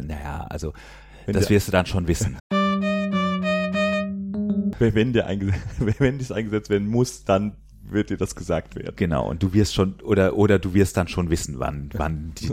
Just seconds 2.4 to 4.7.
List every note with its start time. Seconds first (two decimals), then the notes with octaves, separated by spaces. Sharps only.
2.51 G3 D5
2.83 D#5
3.13 F#3 D5
3.43 D#5
3.74 G3 D#5
4.34 G#3
4.50 G3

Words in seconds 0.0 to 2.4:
Naja, also Wenn das der- wirst du dann schon wissen.